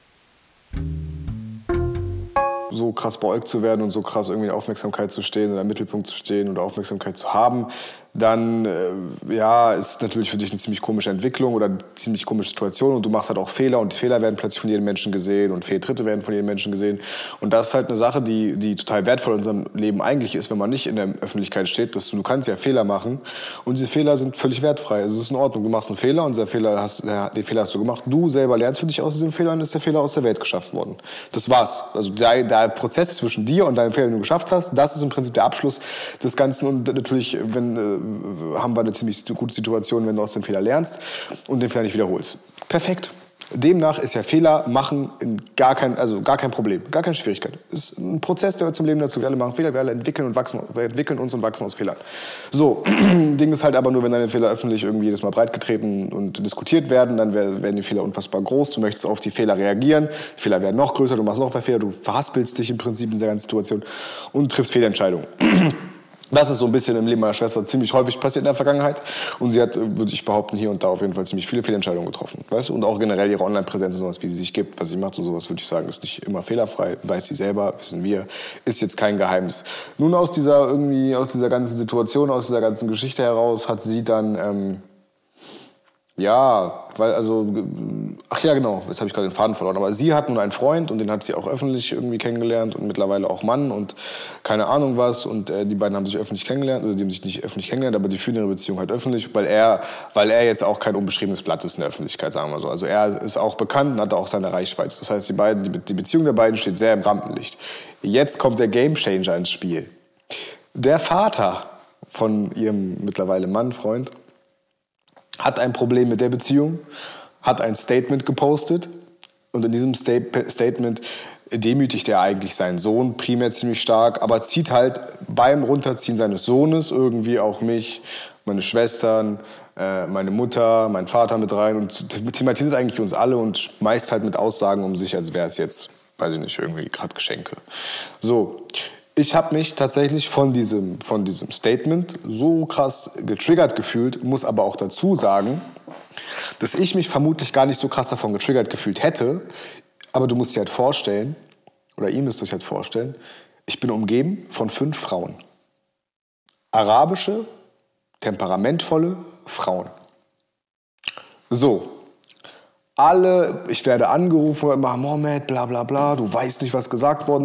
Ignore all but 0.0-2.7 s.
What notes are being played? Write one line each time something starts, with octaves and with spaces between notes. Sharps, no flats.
D#2 C#3
A2
E1 D#3 F4
F#1 C#3
F4 C#5 G#5 C#6